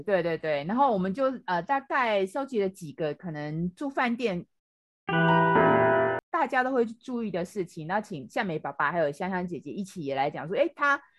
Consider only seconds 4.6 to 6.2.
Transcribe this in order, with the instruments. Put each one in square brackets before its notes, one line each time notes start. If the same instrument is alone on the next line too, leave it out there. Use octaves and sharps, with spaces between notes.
[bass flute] E3 [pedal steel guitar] G4 B4
[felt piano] A#5
[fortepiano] A#2 [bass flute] E5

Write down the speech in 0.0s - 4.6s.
对对对，然后我们就呃大概收集了几个可能住饭店。